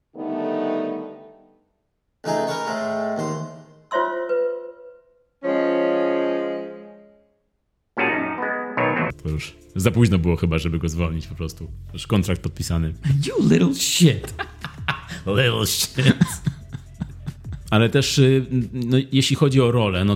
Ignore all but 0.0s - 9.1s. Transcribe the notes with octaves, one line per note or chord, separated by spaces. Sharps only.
D3 D#3 G3 A3 B3 D#4
C#2 A3 D#4 G#4
A#4 B4 C#5
A2 G#3 A3
D#2 C5
F4 C5 C#5 E5 C6 E6
B4
F3 G#3 C#4
A#2 G3 C#4 F#4 G#4 A5
F#2 D#4
G#3 B3
B1 B2 D#3 F#3 C#5
D#2 A2 E3 F#3 C4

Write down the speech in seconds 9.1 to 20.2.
to już za późno było chyba, żeby go zwolnić po prostu. Już kontrakt podpisany. You little shit. little shit. Ale też, y, no, jeśli chodzi o rolę, no